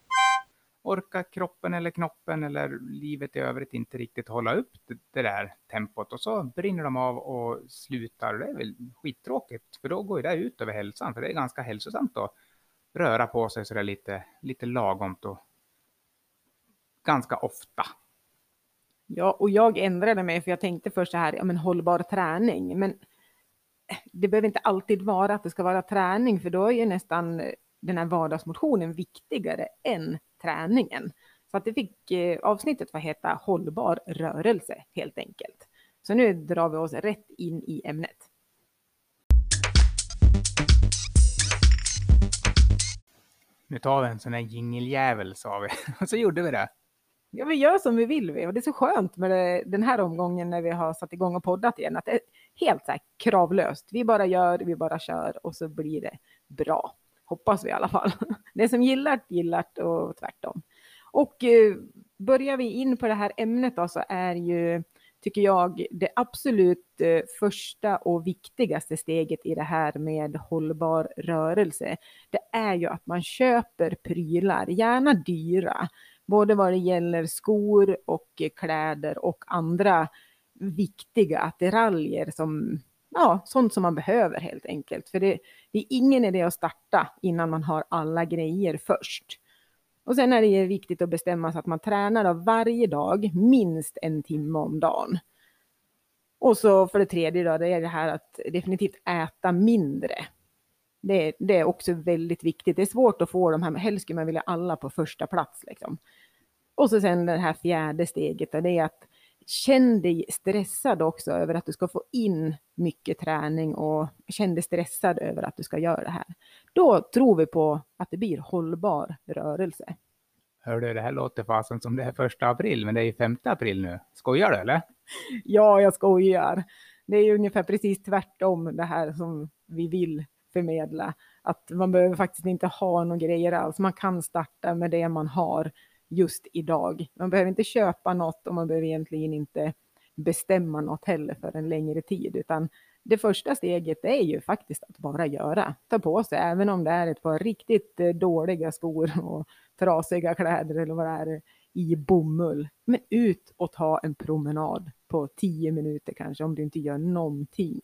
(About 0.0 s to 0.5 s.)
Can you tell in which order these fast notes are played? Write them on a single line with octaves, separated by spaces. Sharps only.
C6 G6 G5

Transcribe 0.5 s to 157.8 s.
orkar kroppen eller knoppen eller livet i övrigt inte riktigt hålla upp det, där tempot och så brinner de av och slutar. Det är väl skittråkigt för då går det ut över hälsan för det är ganska hälsosamt att röra på sig sådär lite, lite lagomt och ganska ofta. Ja, och jag ändrade mig för jag tänkte först så här, ja men hållbar träning, men det behöver inte alltid vara att det ska vara träning, för då är ju nästan den här vardagsmotionen viktigare än träningen. Så att det fick eh, avsnittet vad heta hållbar rörelse helt enkelt. Så nu drar vi oss rätt in i ämnet. Nu tar vi en sån här jingeljävel sa vi och så gjorde vi det. Ja, vi gör som vi vill vi och det är så skönt med det, den här omgången när vi har satt igång och poddat igen att helt så här kravlöst. Vi bara gör, vi bara kör och så blir det bra. Hoppas vi i alla fall. Det som gillar, gillar och tvärtom. Och eh, börjar vi in på det här ämnet då så är ju, tycker jag, det absolut eh, första och viktigaste steget i det här med hållbar rörelse. Det är ju att man köper prylar, gärna dyra, både vad det gäller skor och eh, kläder och andra viktiga attiraljer som ja, sånt som man behöver helt enkelt. För det, det är ingen idé att starta innan man har alla grejer först. Och sen är det viktigt att bestämma sig att man tränar varje dag, minst en timme om dagen. Och så för det tredje då, det är det här att definitivt äta mindre. Det, det är också väldigt viktigt. Det är svårt att få de här, helst skulle man vilja alla på första plats liksom. Och så sen det här fjärde steget, det är att känn dig stressad också över att du ska få in mycket träning och känn dig stressad över att du ska göra det här. Då tror vi på att det blir hållbar rörelse. Hör du, det här låter fasen som det är första april, men det är ju femte april nu. Skojar du eller? Ja, jag skojar. Det är ungefär precis tvärtom det här som vi vill förmedla. Att man behöver faktiskt inte ha några grejer alls. Man kan starta med det man har just idag. Man behöver inte köpa något och man behöver egentligen inte bestämma något heller för en längre tid, utan det första steget är ju faktiskt att bara göra. Ta på sig, även om det är ett par riktigt eh, dåliga skor och trasiga kläder eller vad det är i bomull. Men ut och ta en promenad på tio minuter kanske om du inte gör någonting